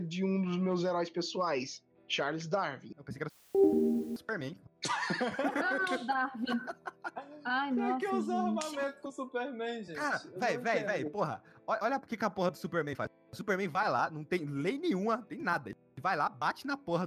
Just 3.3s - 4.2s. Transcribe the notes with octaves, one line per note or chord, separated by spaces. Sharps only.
G4
D#4
A#3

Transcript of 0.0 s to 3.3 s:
de um dos meus heróis pessoais, Charles Darwin. Eu pensei que era